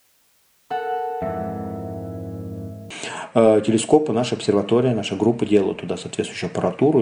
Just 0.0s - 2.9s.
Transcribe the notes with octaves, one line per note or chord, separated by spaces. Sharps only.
A4 A#4 F#5
F2 G#2 E3 G#3 E5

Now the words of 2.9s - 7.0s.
телескопа наша обсерватория, наша группа делала туда соответствующую аппаратуру.